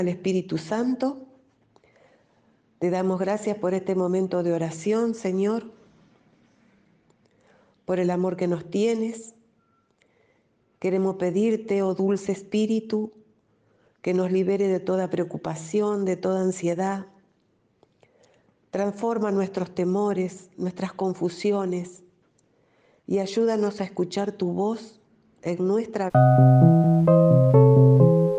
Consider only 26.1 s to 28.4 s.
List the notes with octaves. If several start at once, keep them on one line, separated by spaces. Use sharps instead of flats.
C3 D#5 F#5
C3
E3
E3
E3 C5 D#5
C3
C3 A4 C#5
C3
E3 G#4 C5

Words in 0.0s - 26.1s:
al Espíritu Santo. Te damos gracias por este momento de oración, Señor, por el amor que nos tienes. Queremos pedirte, oh dulce Espíritu, que nos libere de toda preocupación, de toda ansiedad. Transforma nuestros temores, nuestras confusiones y ayúdanos a escuchar tu voz en nuestra